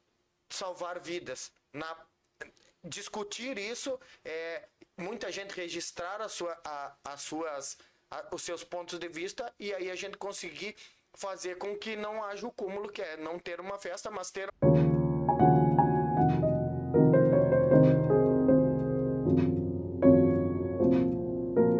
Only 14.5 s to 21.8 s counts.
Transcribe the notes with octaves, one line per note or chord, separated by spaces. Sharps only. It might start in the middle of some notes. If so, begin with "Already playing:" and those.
D#2 C#3 F3 C#5
G#5
D#2 C#3 F3 F#5
G#5
F1 F2 D#3 F#5
D#5
F1 F2 D#3 A#4
C5
C#5
C5
C2 C3 D#3 C5
G#4
C2 C3 D#3 C5
G#1 F#2 F3
G#1 F#2 F3 C#5
C2 A#2 F3 C5
A#2 F3 A#4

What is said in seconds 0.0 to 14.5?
salvar vidas na discutir isso é muita gente registrar a sua, a, as suas a- os seus pontos de vista e aí a gente conseguir fazer com que não haja o cúmulo que é não ter uma festa mas ter